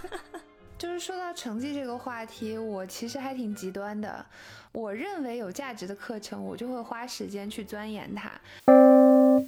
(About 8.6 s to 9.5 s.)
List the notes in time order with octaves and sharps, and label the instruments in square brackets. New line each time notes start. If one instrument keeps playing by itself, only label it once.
[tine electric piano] C4 D5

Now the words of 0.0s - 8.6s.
说到成绩这个话题，我其实还挺极端的。我认为有价值的课程，我就会花时间去钻研它；